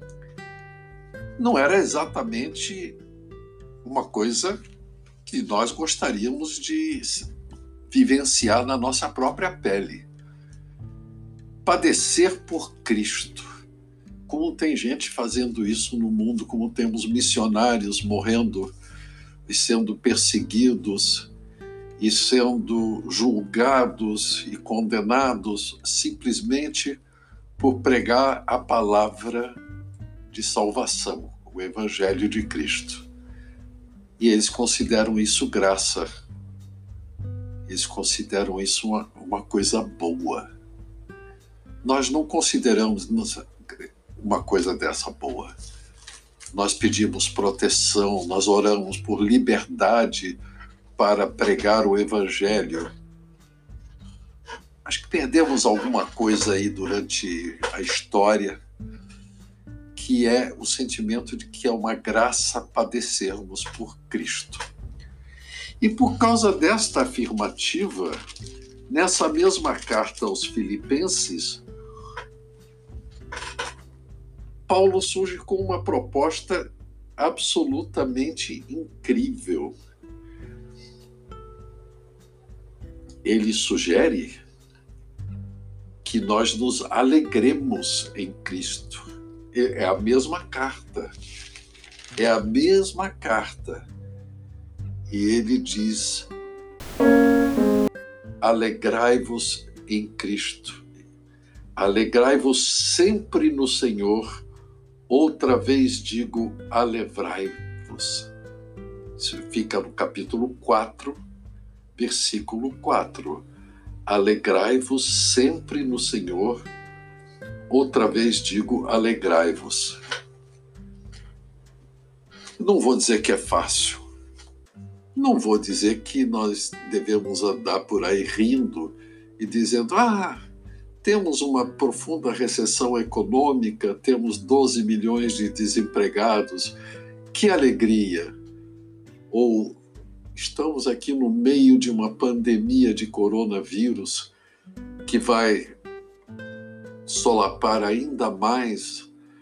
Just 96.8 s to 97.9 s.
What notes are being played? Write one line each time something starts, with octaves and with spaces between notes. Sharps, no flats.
A#3 C#4
G#3 C4